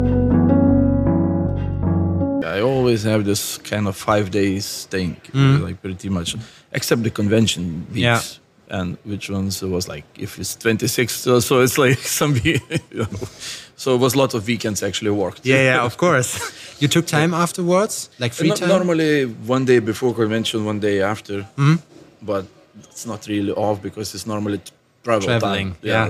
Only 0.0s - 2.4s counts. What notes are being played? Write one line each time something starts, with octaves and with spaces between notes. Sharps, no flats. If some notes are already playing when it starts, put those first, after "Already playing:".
Already playing: F#1 B3
B3
F#2 E3 B3
C#4
F#1
F#2 E3
F#1
F#2 E3
C#4